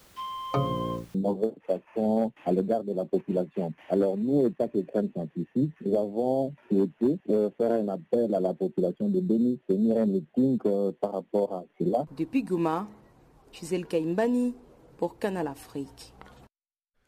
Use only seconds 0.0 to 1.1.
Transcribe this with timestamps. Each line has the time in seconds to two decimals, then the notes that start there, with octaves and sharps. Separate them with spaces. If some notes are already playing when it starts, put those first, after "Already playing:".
0.17 C6
0.54 A#1 C#3 C5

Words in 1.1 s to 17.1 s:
mauvaise façon à l'égard de la population. Alors nous, état que crème scientifique, nous avons souhaité euh, faire un appel à la population de Béni, tenir un meeting euh, par rapport à cela. Depuis Gouma, Gisèle Kaimbani pour Canal Afrique.